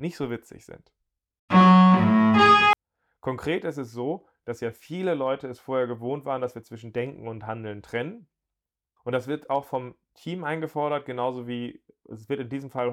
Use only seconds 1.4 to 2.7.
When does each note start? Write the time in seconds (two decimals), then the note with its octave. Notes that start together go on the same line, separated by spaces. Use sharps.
1.51 F#3
1.98 A2
2.37 G#4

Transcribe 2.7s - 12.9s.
Konkret ist es so, dass ja viele Leute es vorher gewohnt waren, dass wir zwischen Denken und Handeln trennen. Und das wird auch vom Team eingefordert, genauso wie es wird in diesem Fall